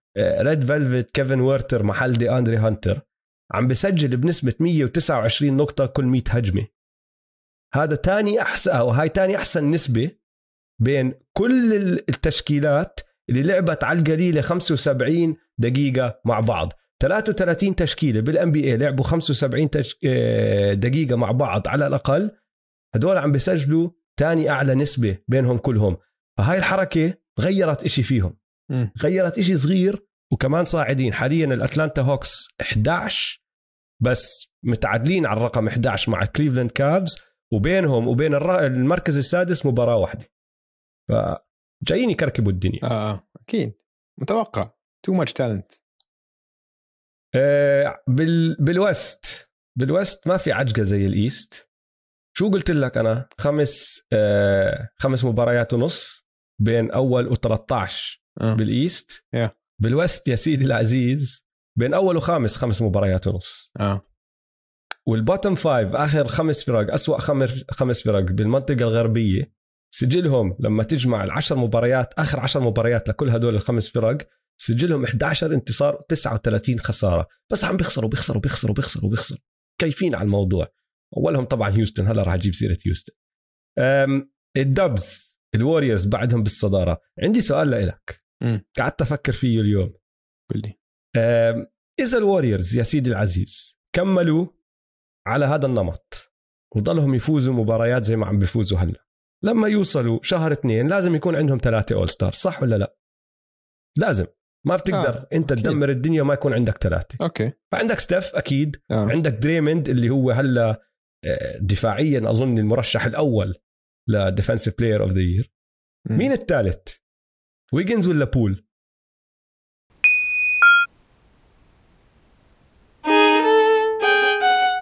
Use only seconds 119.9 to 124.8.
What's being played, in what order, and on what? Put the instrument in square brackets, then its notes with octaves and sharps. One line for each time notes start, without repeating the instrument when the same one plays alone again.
[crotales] D#7
F6
[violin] D#4 G#4
A4
G#4 G5
F#5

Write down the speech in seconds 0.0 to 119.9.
Red Velvet كيفن ويرتر محل دي اندري هانتر عم بسجل بنسبة 129 نقطة كل 100 هجمة. هذا تاني أحسن أو هاي تاني أحسن نسبة بين كل التشكيلات اللي لعبت على القليلة 75 دقيقة مع بعض. 33 تشكيلة بال NBA لعبوا 75 تش... آه، دقيقة مع بعض على الأقل. هدول عم بيسجلوا ثاني أعلى نسبة بينهم كلهم. فهاي الحركة غيرت إشي فيهم. م. غيرت إشي صغير وكمان صاعدين. حاليا الأتلانتا هوكس 11 بس متعادلين على الرقم 11 مع كليفلاند كابز. وبينهم وبين المركز السادس مباراة واحدة. فجايين يكركبوا الدنيا. آه أكيد. متوقع. too much talent بال بال West. بال West ما في عجقة زي ال East. شو قلت لك أنا؟ خمس آه خمس مباريات ونص بين أول و13 آه. بال East. Yeah. بال West يا سيدي العزيز بين أول وخامس خمس مباريات ونص. آه. وال bottom five آخر خمس فرق أسوأ خمس خمس فرق بالمنطقة الغربية سجلهم لما تجمع العشر مباريات آخر عشر مباريات لكل هدول الخمس فرق سجلهم 11 انتصار و39 خسارة. بس عم بيخسروا بيخسروا بيخسروا بيخسروا بيخسروا. مكيفين على الموضوع. أولهم طبعا هيوستن هلا راح أجيب سيرة هيوستن. الدبس الوريورز بعدهم بالصدارة. عندي سؤال لك. قعدت أفكر فيه اليوم. قل إذا الوريورز يا سيدي العزيز كملوا على هذا النمط وضلهم يفوزوا مباريات زي ما عم بيفوزوا هلأ لما يوصلوا شهر اثنين لازم يكون عندهم ثلاثة all star صح ولا لا؟ لازم. ما بتقدر. آه، انت. تدمر الدنيا وما يكون عندك ثلاثة أوكي. فعندك ستيف أكيد. آه. عندك دريمند اللي هو هلا آه، دفاعيا أظن المرشح الأول لديفنسيف بلاير اوف ذا يير. مين الثالث؟ ويجنز ولا بول؟